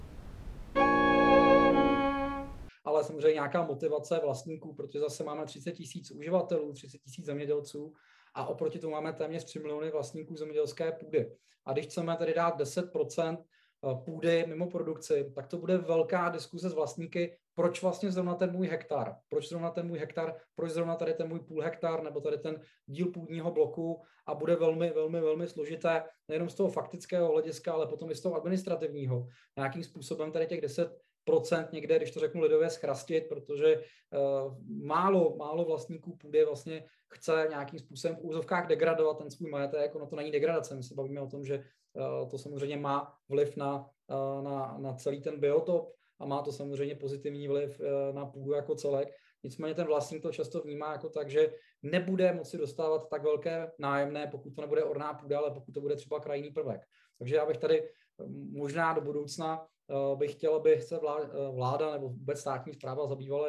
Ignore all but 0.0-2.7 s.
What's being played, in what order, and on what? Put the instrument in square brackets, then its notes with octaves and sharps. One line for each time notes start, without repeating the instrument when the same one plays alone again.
[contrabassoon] A#1 [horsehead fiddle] C#5 G#5
[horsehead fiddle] C#4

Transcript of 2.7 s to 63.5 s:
ale samozřejmě nějaká motivace vlastníků, protože zase máme 30 tisíc uživatelů, 30 tisíc zemědělců a oproti tomu máme téměř 3 miliony vlastníků zemědělské půdy. A když chceme tedy dát 10% eh, půdy mimo produkci, tak to bude velká diskuse s vlastníky, proč vlastně zrovna ten můj hektar, proč zrovna ten můj hektar, proč zrovna tady ten můj půl hektar nebo tady ten díl půdního bloku a bude velmi, velmi, velmi složité nejenom z toho faktického hlediska, ale potom i z toho administrativního. Nějakým způsobem tady těch 10 procent někde, když to řeknu lidově, schrastit, protože uh, málo, málo vlastníků půdy vlastně chce nějakým způsobem v úzovkách degradovat ten svůj majetek. Ono to není degradace, my se bavíme o tom, že uh, to samozřejmě má vliv na, uh, na, na celý ten biotop a má to samozřejmě pozitivní vliv na půdu jako celek. Nicméně ten vlastník to často vnímá jako tak, že nebude moci dostávat tak velké nájemné, pokud to nebude orná půda, ale pokud to bude třeba krajinný prvek. Takže já bych tady možná do budoucna Eh, bych chtěl, aby se eh, vláda nebo vůbec státní zpráva zabývala